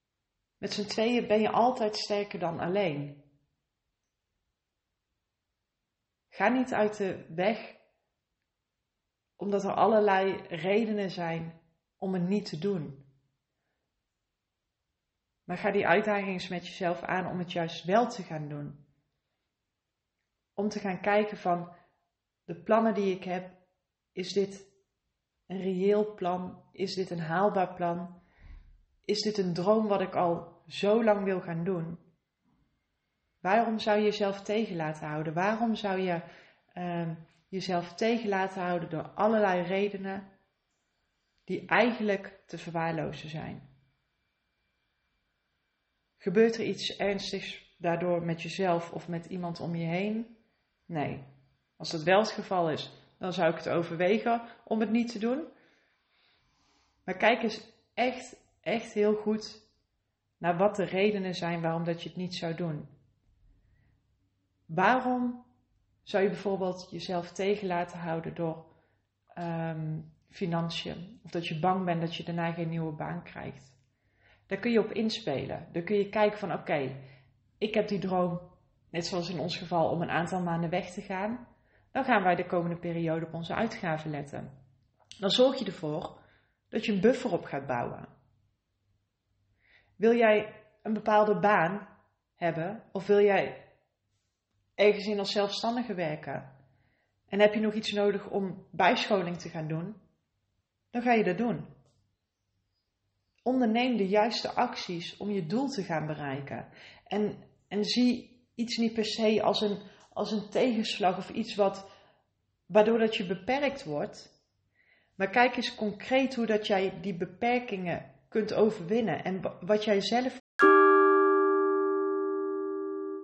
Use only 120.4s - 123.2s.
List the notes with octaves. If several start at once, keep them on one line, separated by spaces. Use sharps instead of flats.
D#4 G4 D6 F6 G#6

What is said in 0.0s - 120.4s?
Met z'n tweeën ben je altijd sterker dan alleen. Ga niet uit de weg omdat er allerlei redenen zijn om het niet te doen. Maar ga die uitdaging eens met jezelf aan om het juist wel te gaan doen. Om te gaan kijken van de plannen die ik heb, is dit een reëel plan? Is dit een haalbaar plan? Is dit een droom wat ik al zo lang wil gaan doen? Waarom zou je jezelf tegen laten houden? Waarom zou je uh, jezelf tegen laten houden door allerlei redenen die eigenlijk te verwaarlozen zijn? Gebeurt er iets ernstigs daardoor met jezelf of met iemand om je heen? Nee. Als dat wel het geval is, dan zou ik het overwegen om het niet te doen. Maar kijk eens echt, echt heel goed naar wat de redenen zijn waarom dat je het niet zou doen. Waarom zou je bijvoorbeeld jezelf tegen laten houden door um, financiën? Of dat je bang bent dat je daarna geen nieuwe baan krijgt? Daar kun je op inspelen. Dan kun je kijken van oké, ik heb die droom, net zoals in ons geval, om een aantal maanden weg te gaan. Dan gaan wij de komende periode op onze uitgaven letten. Dan zorg je ervoor dat je een buffer op gaat bouwen. Wil jij een bepaalde baan hebben of wil jij ergens in als zelfstandige werken en heb je nog iets nodig om bijscholing te gaan doen, dan ga je dat doen. Onderneem de juiste acties om je doel te gaan bereiken. En, en zie iets niet per se als een, als een tegenslag of iets wat, waardoor dat je beperkt wordt. Maar kijk eens concreet hoe dat jij die beperkingen kunt overwinnen en wat jij zelf